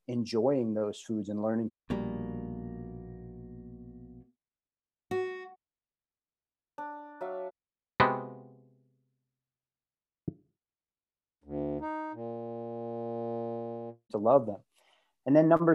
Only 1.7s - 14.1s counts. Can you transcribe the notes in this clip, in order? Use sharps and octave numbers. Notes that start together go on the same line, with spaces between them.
A#1 B2 G3 A#3
F#4
D4
F#3 E5 F5
C3 G#3 B3 F#4 G5
D2
D#4
A#2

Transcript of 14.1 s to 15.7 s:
to love them. And then number